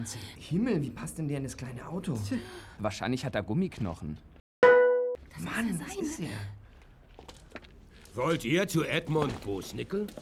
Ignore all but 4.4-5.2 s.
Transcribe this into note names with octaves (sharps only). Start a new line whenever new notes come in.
B4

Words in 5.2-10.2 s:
Mann, was ist er? Wollt ihr zu Edmund Bosnickel?